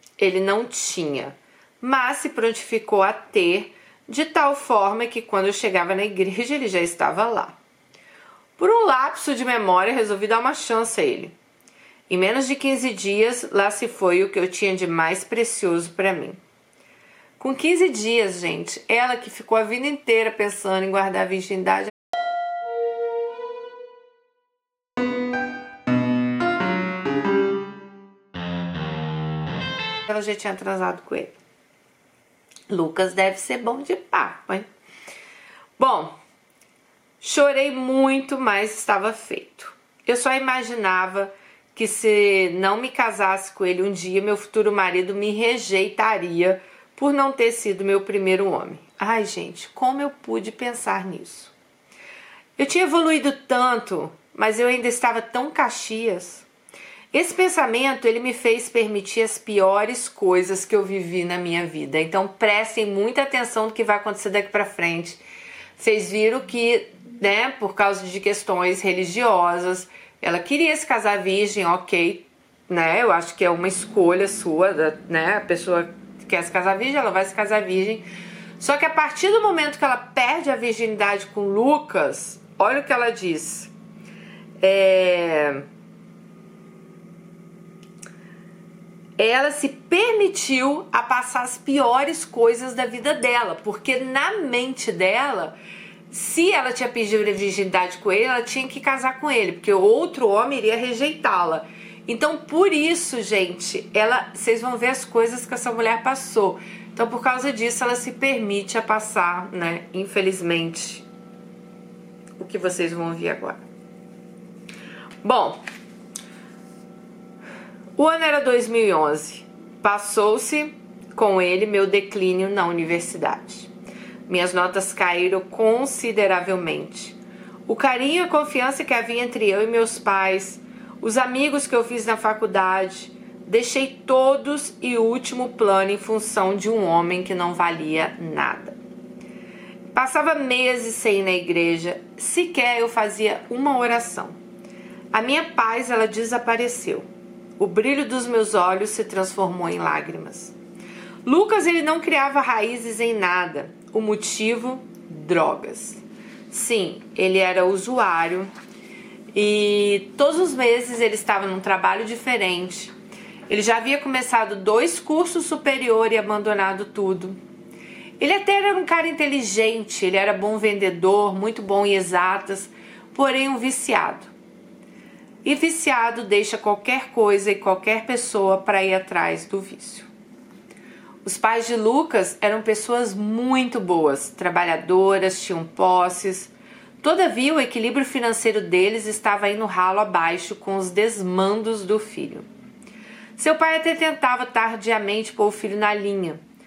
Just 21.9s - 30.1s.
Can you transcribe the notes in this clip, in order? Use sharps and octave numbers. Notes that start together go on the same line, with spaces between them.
F5
A#4
B4
B3
G5
B2
F4
F#3
C#3
G3
F2
D#2
C2 F2
C5
A4